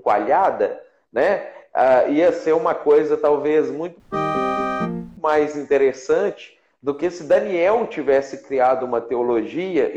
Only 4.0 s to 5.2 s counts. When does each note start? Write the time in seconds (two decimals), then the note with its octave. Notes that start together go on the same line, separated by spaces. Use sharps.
4.12 D#3 G3 G4 D#5 G5
4.35 G3 C4
4.57 G3 C4
4.80 F3 A#3